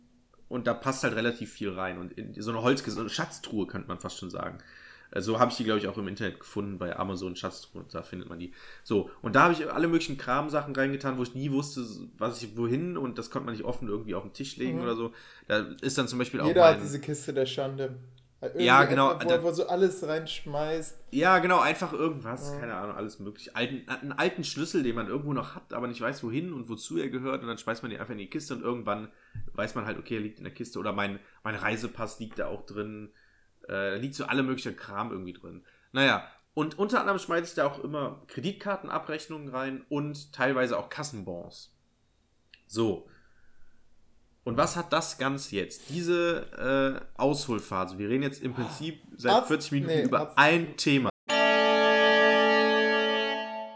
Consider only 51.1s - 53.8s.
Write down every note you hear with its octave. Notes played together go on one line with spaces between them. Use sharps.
A3 C#4 D5 E5 A5